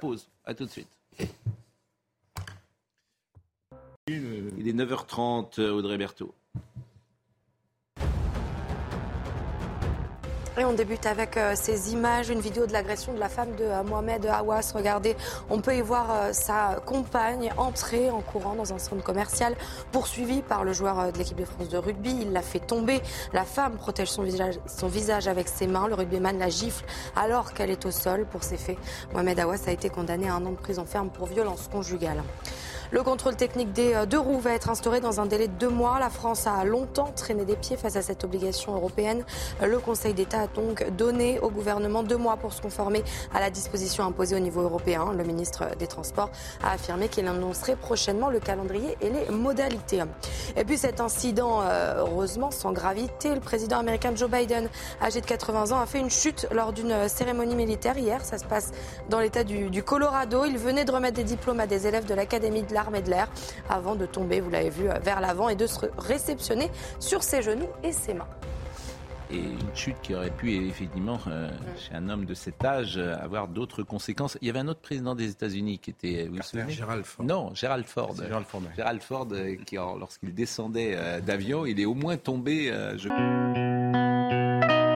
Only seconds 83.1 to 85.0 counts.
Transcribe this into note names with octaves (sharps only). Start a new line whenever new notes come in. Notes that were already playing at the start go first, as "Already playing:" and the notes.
Already playing: B3 C#4 B4
B2
B2
B3
B2
E5
B3 D#4 D#5